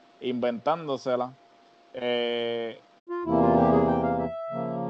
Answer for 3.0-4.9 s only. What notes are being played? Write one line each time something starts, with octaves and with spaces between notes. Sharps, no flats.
F4
E2 C3 E3 A#3 E4
F4
G4
G#4
G5
F5
E5
C#3 F3 A#3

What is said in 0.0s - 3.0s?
inventándosela. Eh,